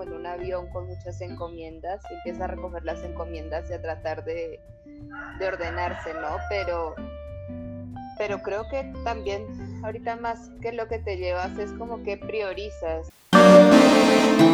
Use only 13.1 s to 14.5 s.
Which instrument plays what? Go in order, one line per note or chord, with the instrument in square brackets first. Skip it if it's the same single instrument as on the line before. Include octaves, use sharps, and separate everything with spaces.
[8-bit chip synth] F#3 A#3 [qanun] D4 [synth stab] D5 G6
[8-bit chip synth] A3 C4 D#4
[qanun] E3 G5